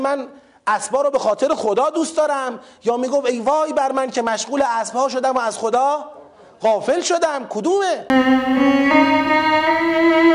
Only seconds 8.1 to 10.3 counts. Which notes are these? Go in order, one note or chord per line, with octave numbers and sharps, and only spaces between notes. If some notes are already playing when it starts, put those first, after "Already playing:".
Already playing: C4
C#4
D#4
D#4
E4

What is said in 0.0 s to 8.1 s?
من اسبا رو به خاطر خدا دوست دارم یا می‌گفت ای وای بر من که مشغول اسبها شدم و از خدا غافل شدم. کدومه؟